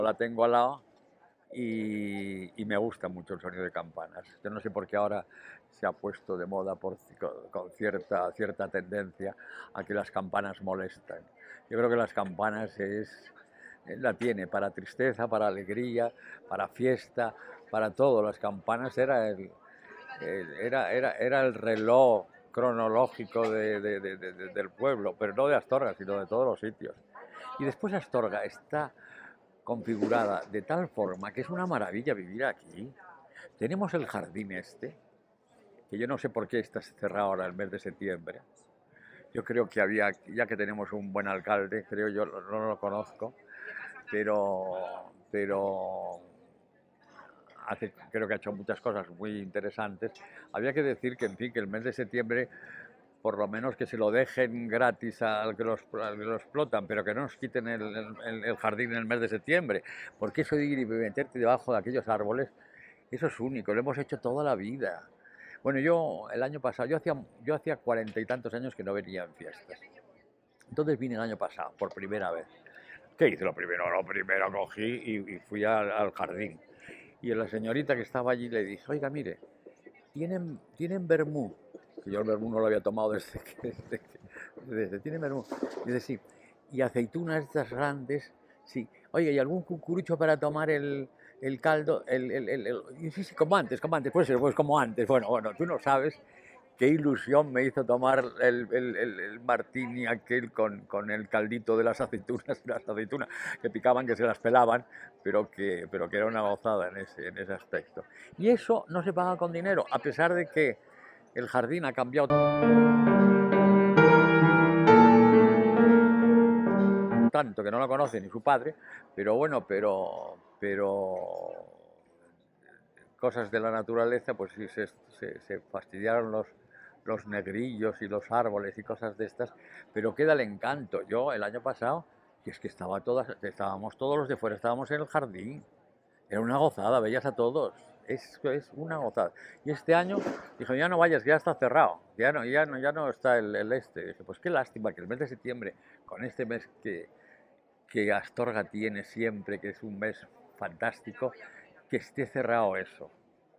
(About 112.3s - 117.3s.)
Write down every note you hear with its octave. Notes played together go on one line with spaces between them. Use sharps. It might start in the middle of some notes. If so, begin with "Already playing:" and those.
Already playing: D3 D5
A#3
G3
G3
E3 A#4
E3
A#2 A4
A3
A#3
A#3
G3
A#2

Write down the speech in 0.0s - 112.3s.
la tengo al lado y, y me gusta mucho el sonido de campanas. Yo no sé por qué ahora se ha puesto de moda por, con, cierta, cierta tendencia a que las campanas molestan. Yo creo que las campanas es, la tiene para tristeza, para alegría, para fiesta, para todo. Las campanas era el, el- era, era, era el reloj cronológico de- de- de- del pueblo, pero no de Astorga, sino de todos los sitios. Y después Astorga está configurada de tal forma que es una maravilla vivir aquí. Tenemos el jardín este, que yo no sé por qué está cerrado ahora el mes de septiembre. Yo creo que había, ya que tenemos un buen alcalde, creo yo, no lo conozco, pero, pero creo que ha hecho muchas cosas muy interesantes. Había que decir que, en fin, que el mes de septiembre, por lo menos que se lo dejen gratis al que los, al que lo explotan, pero que no nos quiten el, el- el jardín en el mes de septiembre, porque eso de ir y meterte debajo de aquellos árboles, eso es único, lo hemos hecho toda la vida. Bueno, yo el año pasado, yo hacía, yo hacía cuarenta y tantos años que no venía en fiestas. Entonces vine el año pasado, por primera vez. ¿Qué hice lo primero? Lo primero cogí y, y fui al, al jardín. Y la señorita que estaba allí le dije, oiga, mire, ¿tienen, ¿tienen vermú? Que yo el vermú no lo había tomado desde que... Desde, desde- ¿Tienen vermú? Dice, sí. Y aceitunas estas grandes, sí. Oye, ¿y algún cucurucho para tomar el, el caldo? El, el- el- sí, sí, como antes, como antes. Pues, pues como antes. Bueno, bueno, tú no sabes qué ilusión me hizo tomar el, martini aquel con, el caldito de las aceitunas, las aceitunas que picaban, que se las pelaban, pero que, era una gozada en ese, en ese aspecto. Y eso no se paga con dinero, a pesar de que el jardín ha cambiado